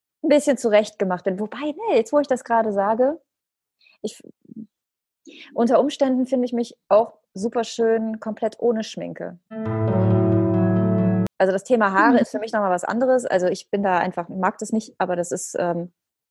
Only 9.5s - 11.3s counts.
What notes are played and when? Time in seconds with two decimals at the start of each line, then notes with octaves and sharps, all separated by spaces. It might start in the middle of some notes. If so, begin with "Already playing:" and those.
Already playing: A3
9.65 A2
9.87 A2 F#3
10.10 A2
10.32 A2
10.54 F#3
10.76 A3
10.98 F#3